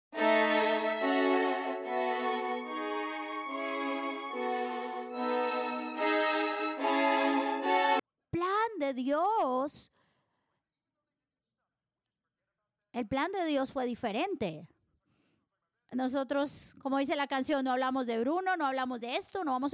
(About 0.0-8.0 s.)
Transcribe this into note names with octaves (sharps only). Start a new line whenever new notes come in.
A3 D#4 A4 E5
C#4 F#4 A4
B3 F#4 A4 E5
C#6
D#4 G#4 C#6
C#4 E4 G#4
B3 F#4 A4
B3 D#4 A4 E6
D#4 G#4 E6
C#4 E4 G#4 A5
C#4 F#4 A4 A5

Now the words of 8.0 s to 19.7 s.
plan de Dios el plan de Dios fue diferente. Nosotros, como dice la canción, no hablamos de Bruno, no hablamos de esto, no vamos